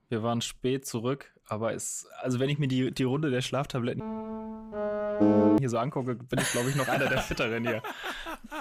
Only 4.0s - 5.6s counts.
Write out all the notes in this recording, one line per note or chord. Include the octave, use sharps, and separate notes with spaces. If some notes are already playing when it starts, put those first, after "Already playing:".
Already playing: A3
G#3
G#2 A3